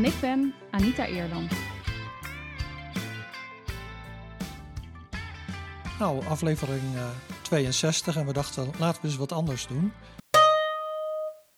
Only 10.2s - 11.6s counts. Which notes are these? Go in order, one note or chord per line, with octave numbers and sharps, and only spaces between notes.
D#5